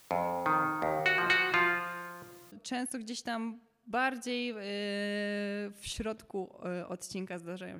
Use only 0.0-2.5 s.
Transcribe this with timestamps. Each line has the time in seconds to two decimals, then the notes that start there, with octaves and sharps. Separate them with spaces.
0.11 F2
0.46 D#3
0.82 D#2
1.06 F#4
1.18 F3
1.30 F#4
1.54 F3 F4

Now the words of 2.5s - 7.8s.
często gdzieś tam Bardziej w środku odcinka zdarzają